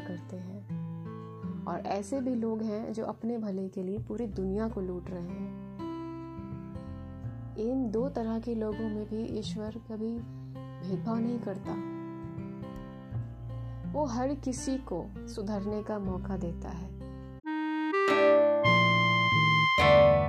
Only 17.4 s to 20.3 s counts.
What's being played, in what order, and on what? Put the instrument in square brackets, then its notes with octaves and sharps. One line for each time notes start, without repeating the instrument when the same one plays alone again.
[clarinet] D#4
G4
[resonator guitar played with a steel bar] A2 D4
[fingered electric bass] A#2 F3 [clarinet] C6
[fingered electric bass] A2 D#3
[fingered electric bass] E2 G2 D3 [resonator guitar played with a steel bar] A3 B3 D5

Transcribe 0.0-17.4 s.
करते हैं। और ऐसे भी लोग हैं जो अपने भले के लिए पूरी दुनिया को लूट रहे हैं। इन दो तरह के लोगों में भी ईश्वर कभी भेदभाव नहीं करता। वो हर किसी को सुधरने का मौका देता है।